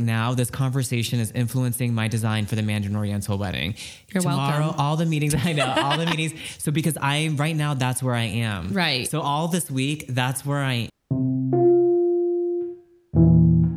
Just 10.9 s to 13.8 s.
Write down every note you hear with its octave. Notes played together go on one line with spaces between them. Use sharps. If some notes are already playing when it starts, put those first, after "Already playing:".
C3
F4
E2 A#2 E3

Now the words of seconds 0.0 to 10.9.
now. This conversation is influencing my design for the Mandarin Oriental wedding. You're Tomorrow, welcome. all the meetings I know, all the meetings. So because I'm right now, that's where I am. Right. So all this week, that's where I